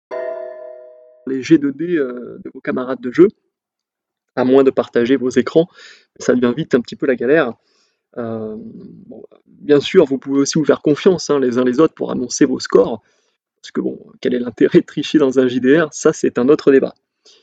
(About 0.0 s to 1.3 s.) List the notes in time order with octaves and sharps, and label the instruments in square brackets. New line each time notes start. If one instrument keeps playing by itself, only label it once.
[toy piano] F#4 B4 D#5 E5